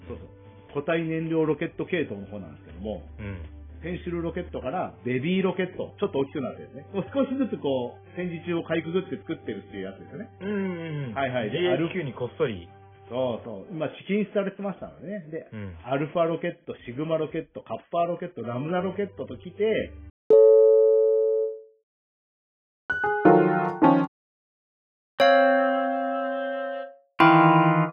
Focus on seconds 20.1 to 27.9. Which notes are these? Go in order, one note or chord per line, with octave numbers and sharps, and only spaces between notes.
A4 C#5
F#6
G#4
D#3 F3 F#3 F4 A4 A#4
D#3 F3 C#4
C4 C#5 F5
D#3 E3 E4 F4 G5